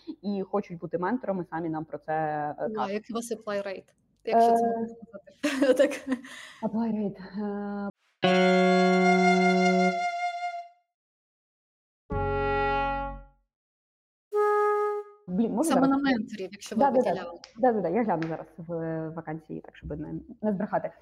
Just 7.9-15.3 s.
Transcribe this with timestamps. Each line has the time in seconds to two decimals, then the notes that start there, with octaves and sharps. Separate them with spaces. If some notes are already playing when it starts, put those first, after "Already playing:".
8.24 F#3 F5
12.12 F#1 C#4 G#4
14.33 G#4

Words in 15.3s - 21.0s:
Блін, можна Саме на менторів, якщо ви виділяли. Так, так, я гляну зараз в вакансії, так щоб не, не збрехати.